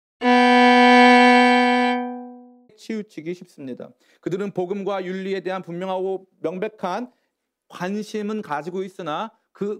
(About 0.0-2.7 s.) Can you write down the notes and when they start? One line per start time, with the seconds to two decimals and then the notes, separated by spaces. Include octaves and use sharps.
0.23 B3 G5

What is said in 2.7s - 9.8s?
치우치기 쉽습니다. 그들은 복음과 윤리에 대한 분명하고 명백한 관심은 가지고 있으나 그,